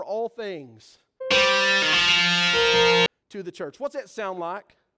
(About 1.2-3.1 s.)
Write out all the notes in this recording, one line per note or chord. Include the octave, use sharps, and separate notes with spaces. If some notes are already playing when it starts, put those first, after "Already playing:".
Already playing: C5
G3 C5
D#3
F3
A#4
A#4